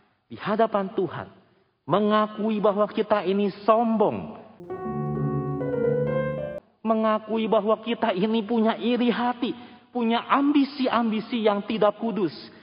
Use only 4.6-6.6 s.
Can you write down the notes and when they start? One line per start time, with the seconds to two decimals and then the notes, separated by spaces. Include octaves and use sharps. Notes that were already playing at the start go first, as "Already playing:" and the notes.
Already playing: F3
4.70 F#4
4.85 D2
5.15 C#3 F#4
5.46 C#3
5.60 B4
5.73 D2 A#4
5.84 B4
6.07 F3 C5
6.38 D5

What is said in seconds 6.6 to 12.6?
Mengakui bahwa kita ini punya iri hati. Punya ambisi-ambisi yang tidak kudus.